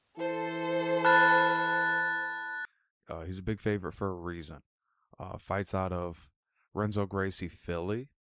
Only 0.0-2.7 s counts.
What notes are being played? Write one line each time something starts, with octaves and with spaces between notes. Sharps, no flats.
E3 A4 C5
A5 B5 F6 F#6 A6